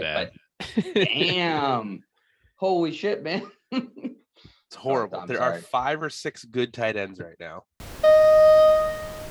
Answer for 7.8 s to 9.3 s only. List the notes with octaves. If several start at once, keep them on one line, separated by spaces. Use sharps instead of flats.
D#5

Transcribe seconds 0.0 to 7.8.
bad. But damn, holy shit, man! It's horrible. I'm there are five or six good tight ends right now.